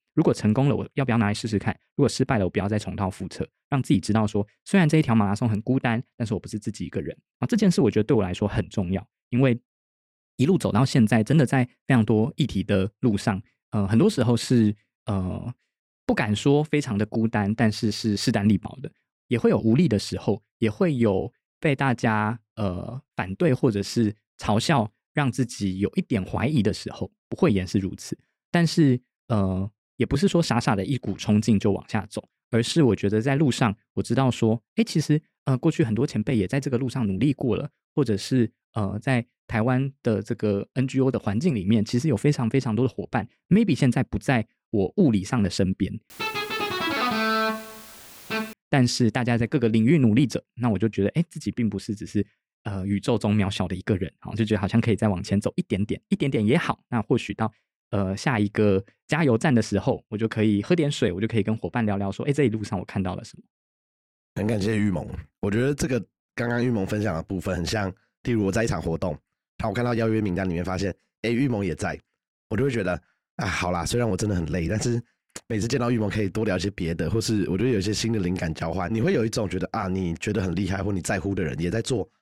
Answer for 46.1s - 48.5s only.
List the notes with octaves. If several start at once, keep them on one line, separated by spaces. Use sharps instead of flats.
A4
G#4
A4
G#4
F#4
E4
C#4
A3
B3
A3
A3